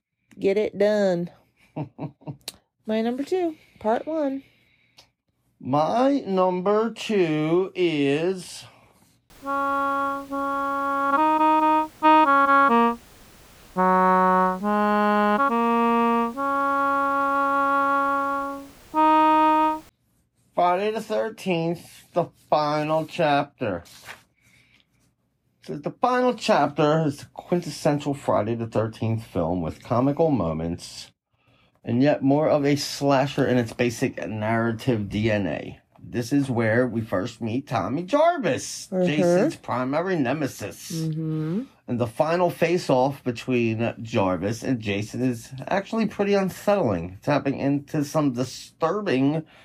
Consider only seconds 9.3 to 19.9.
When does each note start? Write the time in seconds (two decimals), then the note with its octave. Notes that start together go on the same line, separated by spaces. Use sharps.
9.45 C#4
10.31 C#4
11.12 C#4
11.17 D#4
11.39 D#4
11.61 D#4
12.04 D#4
12.26 C#4
12.47 C#4
12.69 A#3
13.77 F#3
14.63 G#3
15.39 C#4
15.50 A#3
16.36 C#4
18.95 D#4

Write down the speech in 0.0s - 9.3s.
get it done my number two part one My number two is